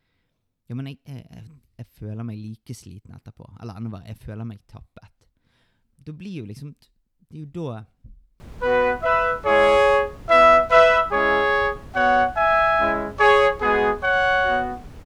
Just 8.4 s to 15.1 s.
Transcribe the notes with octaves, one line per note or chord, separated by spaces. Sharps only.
B3 F#4 B4
B4 E5
G#3 E4 G#4 C#5
B3 E4 B4 E5
B4 E5
G#3 C#4 E4 G#4 C#5
B3 F#4 C#5 F#5
E5 G#5
G#3 C#4 E4
G#4 C#5
G#3 B3 F#4 G#4
C#5 F#5
B3 F#4